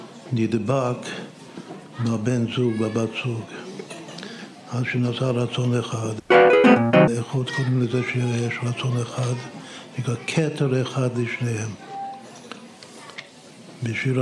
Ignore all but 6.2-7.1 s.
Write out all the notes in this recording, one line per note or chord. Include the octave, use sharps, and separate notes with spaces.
F#4 B4 D5 F5
G#4 B4
G3 A3 B3 C4
A#2
C3 D#3 F#3 C4 D#5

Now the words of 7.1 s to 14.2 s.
איך עוד קודם לזה שיש רצון אחד? נקרא כתר אחד לשניהם. בשיר